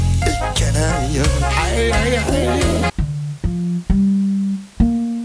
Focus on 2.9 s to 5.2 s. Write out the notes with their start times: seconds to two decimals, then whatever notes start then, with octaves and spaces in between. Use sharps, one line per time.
2.98 D3
3.44 F3
3.90 G3
4.80 A#3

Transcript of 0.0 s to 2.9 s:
Et canaille. aïe aïe aïe.